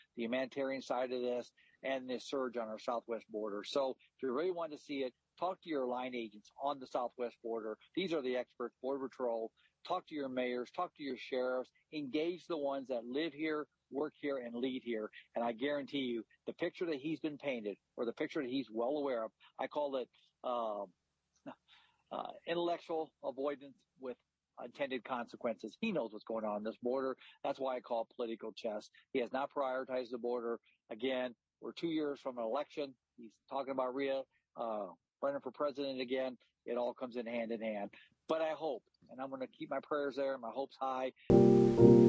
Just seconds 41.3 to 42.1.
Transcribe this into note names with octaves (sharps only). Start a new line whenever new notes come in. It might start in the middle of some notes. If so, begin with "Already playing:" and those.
Already playing: C3 G3 A#3 F4 A#4
C3 G3 A#3 F4 A#4